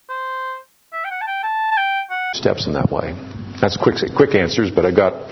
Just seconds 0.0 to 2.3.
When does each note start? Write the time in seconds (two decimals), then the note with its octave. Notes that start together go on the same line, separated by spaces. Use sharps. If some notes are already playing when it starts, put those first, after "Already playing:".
0.09 C5
0.93 E5
1.05 G5
1.11 F#5
1.21 A5
1.27 G5
1.43 A5
1.71 A5
1.77 G5
2.11 F#5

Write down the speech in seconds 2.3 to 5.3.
steps in that way. That's quick, quick answers, but I've got